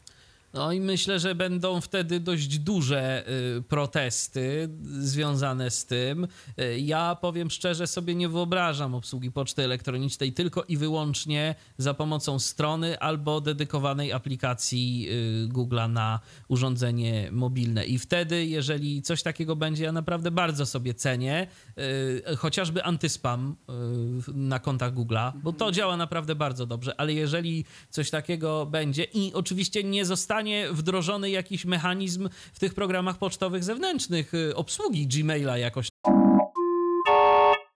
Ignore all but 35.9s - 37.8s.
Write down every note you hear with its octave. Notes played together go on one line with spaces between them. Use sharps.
G3 G#3 B3 C#4 E4
F4
G#4 D5 F#5 A5 A#5 C#6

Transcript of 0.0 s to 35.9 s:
No i myślę, że będą wtedy dość duże y, protesty związane z tym. Y, Ja powiem szczerze, sobie nie wyobrażam obsługi poczty elektronicznej tylko i wyłącznie za pomocą strony albo dedykowanej aplikacji y, Google'a na urządzenie mobilne. I wtedy, jeżeli coś takiego będzie, ja naprawdę bardzo sobie cenię, chociażby antyspam na kontach Google'a, bo to działa naprawdę bardzo dobrze, ale jeżeli coś takiego będzie i oczywiście nie zostanie wdrożony jakiś mechanizm w tych programach pocztowych zewnętrznych y, obsługi Gmaila jakoś